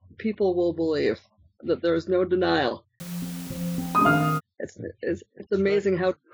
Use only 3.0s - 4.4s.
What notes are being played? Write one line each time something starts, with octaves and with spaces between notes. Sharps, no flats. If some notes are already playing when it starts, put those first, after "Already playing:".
Already playing: F3
C4
F3
C4
D#6
D#3 F5 F6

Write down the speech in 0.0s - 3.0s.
people will believe that there is no denial.